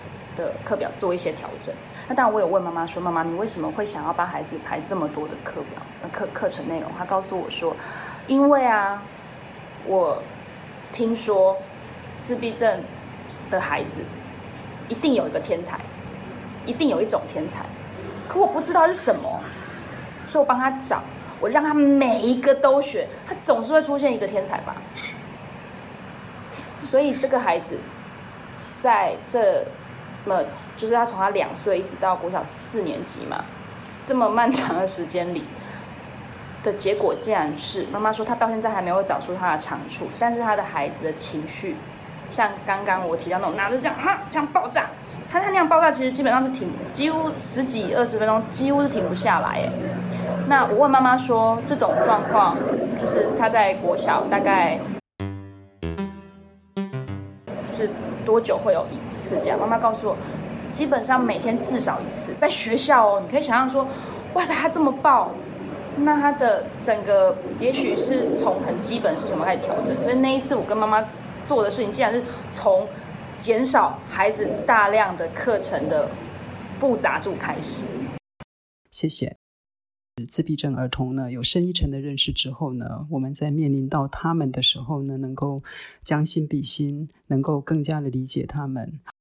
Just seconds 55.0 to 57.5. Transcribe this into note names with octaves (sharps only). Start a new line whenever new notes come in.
G2
E2
G3
G3
C3
G2